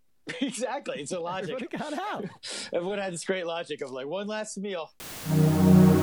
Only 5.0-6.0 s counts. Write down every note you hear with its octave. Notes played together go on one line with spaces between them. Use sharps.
F#2 D#3
F#3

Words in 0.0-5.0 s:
Day. exactly. It's a Everybody logic. got out. Everyone had this great logic of like one last meal.